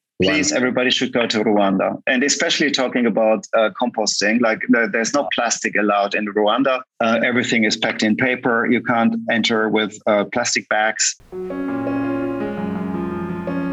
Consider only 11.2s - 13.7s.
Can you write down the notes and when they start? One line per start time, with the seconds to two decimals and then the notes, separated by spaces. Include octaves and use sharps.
11.32 F#3
11.50 C#4
11.68 A#2
11.87 C#4
12.04 F4
12.22 F4
12.40 G#3
12.58 F#2
12.75 F#2
12.94 F3
13.11 F3
13.29 F3
13.47 C#4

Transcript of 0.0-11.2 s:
please everybody should go to rwanda. And especially talking about uh, composting like there's no plastic allowed in rwanda. Uh, everything is packed in paper. You can't enter with uh, plastic bags.